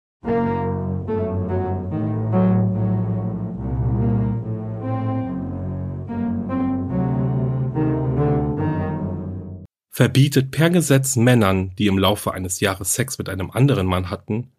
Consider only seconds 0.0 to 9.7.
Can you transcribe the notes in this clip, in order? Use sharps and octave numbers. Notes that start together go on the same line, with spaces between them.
F#1 F#2 A#3
G1 F#2 A3
F#3
A1 A2 D#3
F#3
A#1 A2 F#3
C2 A#2
A#3
A#1 A2
C4
F#1 F#2
G1 F#2 A#3
C4
D2 C3 F#3
D2 C3 D#3
D3
G1 F#2 D#3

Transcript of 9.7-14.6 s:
verbietet per Gesetz Männern, die im Laufe eines Jahres Sex mit einem anderen Mann hatten,